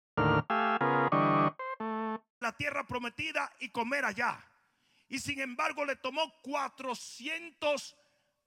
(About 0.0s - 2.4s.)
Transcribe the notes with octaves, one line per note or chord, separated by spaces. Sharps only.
D#2 A2 D3 A#3 F6
A3 G4 F5 G#5 E6
C#3 B3 F4 G#4 A#4
D3 E3 G3 D4 D#5 C#6
C5
A3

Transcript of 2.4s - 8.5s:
la tierra prometida y comer allá. Y sin embargo le tomó 400,